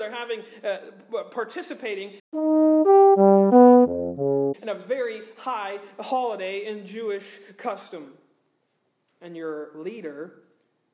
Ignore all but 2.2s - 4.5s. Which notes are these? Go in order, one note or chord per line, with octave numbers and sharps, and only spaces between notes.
D#4
G4
G3
B3
F2
C#3